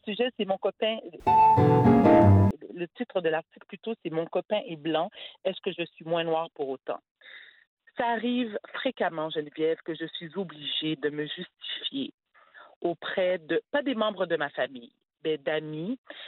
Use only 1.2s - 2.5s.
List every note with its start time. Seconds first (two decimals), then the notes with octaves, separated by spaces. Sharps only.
1.26 D2 F#5 A5
1.56 B2 D3 E3
1.84 A#3 C#4 G#4
2.03 A#2 A3 D4 E4 D#5 F5
2.22 G2